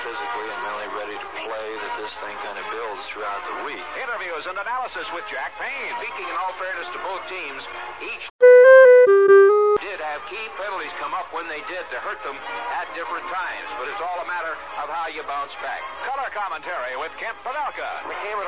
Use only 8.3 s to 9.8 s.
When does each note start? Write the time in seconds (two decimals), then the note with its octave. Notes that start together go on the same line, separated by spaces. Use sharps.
8.42 B4
8.64 C5
8.85 B4
9.07 G4
9.28 G4
9.49 G#4